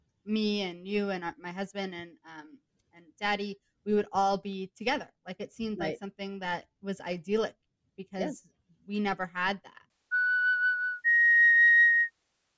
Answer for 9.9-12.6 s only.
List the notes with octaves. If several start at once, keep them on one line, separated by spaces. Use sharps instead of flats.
F#6
A#6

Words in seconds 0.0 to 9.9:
me and you and my husband and um, and daddy, we would all be together. Like it seemed right. like something that was idyllic because yes. we never had that.